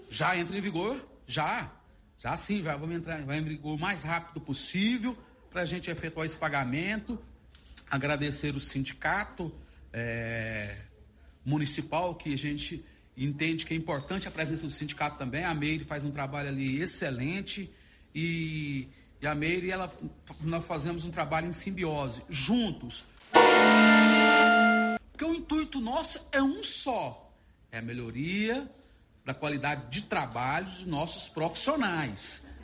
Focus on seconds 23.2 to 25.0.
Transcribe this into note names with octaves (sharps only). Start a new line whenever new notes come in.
A3 D4 D#4 F#4 A#4 B4 F5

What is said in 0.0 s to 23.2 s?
Já entra em vigor? Já. Já sim, vai, vamos entrar, vai em vigor o mais rápido possível para a gente efetuar esse pagamento. Agradecer o sindicato é, municipal que a gente entende que é importante a presença do sindicato também. A Meire faz um trabalho ali excelente e, e a Meire, ela, nós fazemos um trabalho em simbiose, juntos.